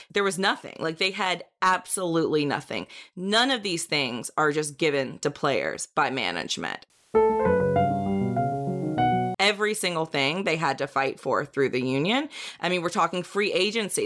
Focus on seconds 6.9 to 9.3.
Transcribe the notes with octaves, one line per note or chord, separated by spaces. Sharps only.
A3 A4
A3
C5
F#2 B4
C#3 B4
G2 F5
G2
G3
B2
C#3 F5
C#3
F#3
D#3
B2 F#5
F#3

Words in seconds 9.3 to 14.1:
Every single thing they had to fight for through the union. I mean, we're talking free agency.